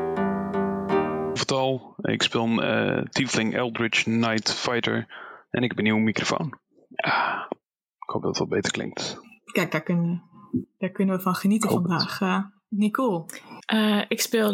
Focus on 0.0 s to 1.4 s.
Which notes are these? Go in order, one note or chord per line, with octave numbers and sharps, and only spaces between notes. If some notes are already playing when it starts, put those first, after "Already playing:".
Already playing: E2 G4
G2
G2
D#2 D#4 G4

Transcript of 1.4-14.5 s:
Vertal. Ik speel een uh, Tiefling Eldritch Knight Fighter. En ik heb een nieuwe microfoon. Ja, ik hoop dat het wel beter klinkt. Kijk, daar kunnen, daar kunnen we van genieten vandaag. Uh, Nicole. ik speel